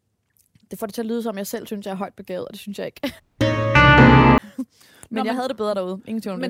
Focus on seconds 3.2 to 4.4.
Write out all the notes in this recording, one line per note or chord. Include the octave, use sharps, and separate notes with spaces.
A2 D#4 C#5
C2 C#3 E3 D4 B4
F2 G#3 A#3